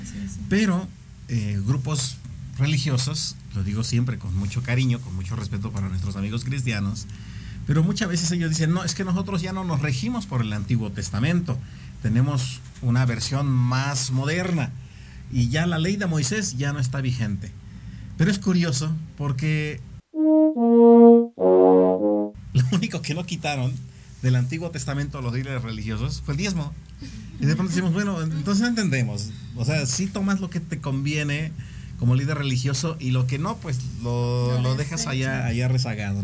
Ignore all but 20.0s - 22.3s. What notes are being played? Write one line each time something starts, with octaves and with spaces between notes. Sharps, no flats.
D#4
A#3
F#2
G#2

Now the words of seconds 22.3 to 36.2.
lo único que no quitaron del Antiguo Testamento a los líderes religiosos fue el diezmo. Y de pronto decimos, bueno, entonces no entendemos. O sea, si tomas lo que te conviene como líder religioso y lo que no, pues lo, no lo dejas allá, allá rezagado,